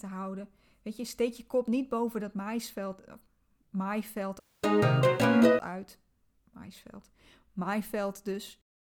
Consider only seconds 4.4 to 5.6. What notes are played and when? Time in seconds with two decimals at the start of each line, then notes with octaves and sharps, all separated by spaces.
4.64 G#3 D#4
4.82 C3 D#3 D#4
5.03 F#3 C5
5.20 A#3 B3 C#4
5.42 E4 B4 D#5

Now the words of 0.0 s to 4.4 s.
te houden. Weet je, steek je kop niet boven dat maisveld, uh, maaiveld